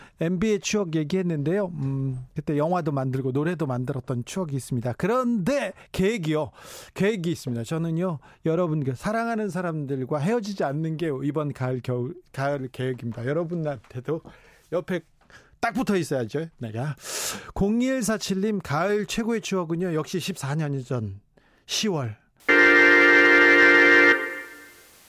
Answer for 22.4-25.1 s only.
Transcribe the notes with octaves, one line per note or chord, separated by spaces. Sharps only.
D4 F4 G4 A4 A#4 C5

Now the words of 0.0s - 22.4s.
MB의 추억 얘기했는데요. 음, 그때 영화도 만들고 노래도 만들었던 추억이 있습니다. 그런데 계획이요. 계획이 있습니다. 저는요, 여러분, 그 사랑하는 사람들과 헤어지지 않는 게 이번 가을 겨울, 가을 계획입니다. 여러분한테도 옆에 딱 붙어 있어야죠. 내가. 0147님, 가을 최고의 추억은요, 역시 14년 전 10월.